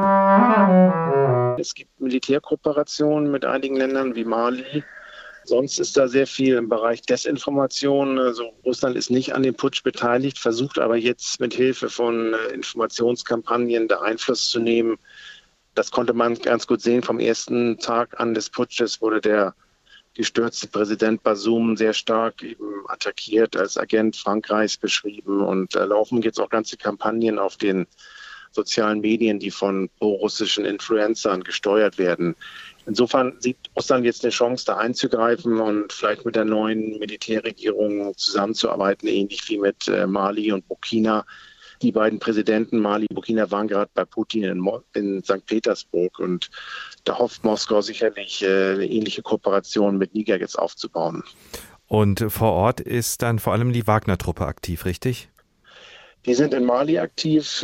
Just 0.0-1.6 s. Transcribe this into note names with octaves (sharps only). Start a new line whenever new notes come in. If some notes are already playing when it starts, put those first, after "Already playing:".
Already playing: G3
B3
A3
G3
F#3
E3
C#3
B2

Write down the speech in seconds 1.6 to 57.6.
Es gibt Militärkooperationen mit einigen Ländern wie Mali. Sonst ist da sehr viel im Bereich Desinformation. Also Russland ist nicht an dem Putsch beteiligt, versucht aber jetzt mit Hilfe von äh, Informationskampagnen da Einfluss zu nehmen. Das konnte man ganz gut sehen. Vom ersten Tag an des Putsches wurde der gestürzte Präsident Basum sehr stark eben attackiert, als Agent Frankreichs beschrieben. Und da laufen jetzt auch ganze Kampagnen auf den sozialen Medien, die von pro-russischen Influencern gesteuert werden. Insofern sieht Russland jetzt eine Chance, da einzugreifen und vielleicht mit der neuen Militärregierung zusammenzuarbeiten, ähnlich wie mit äh, Mali und Burkina. Die beiden Präsidenten Mali und Burkina waren gerade bei Putin in, in St. Petersburg und da hofft Moskau sicherlich äh, eine ähnliche Kooperation mit Niger jetzt aufzubauen. Und vor Ort ist dann vor allem die Wagner-Truppe aktiv, richtig? Die sind in Mali aktiv.